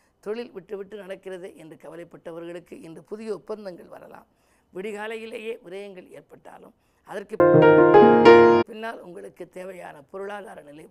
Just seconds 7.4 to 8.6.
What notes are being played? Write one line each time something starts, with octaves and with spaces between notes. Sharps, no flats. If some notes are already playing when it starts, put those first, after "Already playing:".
Already playing: D#3 F4 C5
D#3
A#4
F4
G#4
A#3
F4 A#4